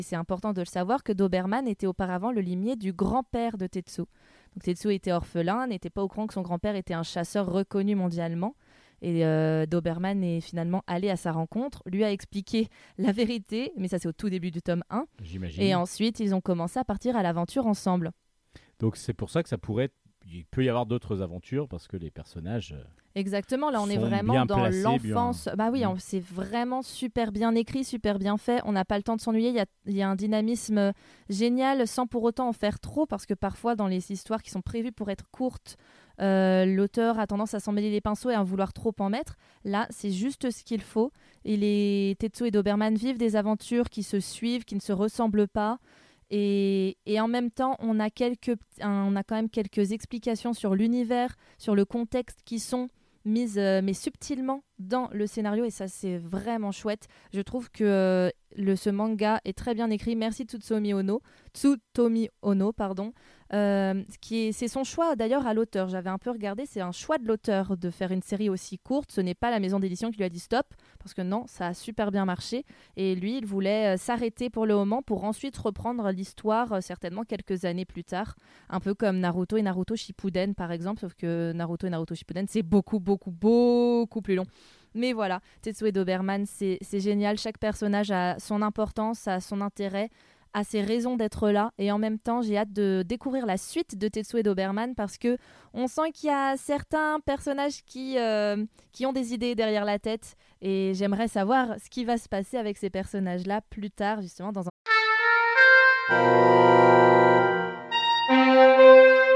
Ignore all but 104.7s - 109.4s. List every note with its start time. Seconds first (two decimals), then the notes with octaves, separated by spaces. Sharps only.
104.88 A4
105.20 A#4
105.56 C5
106.10 B2 F3 A#4 G5 B5
107.91 A#5
108.28 C4
108.76 C5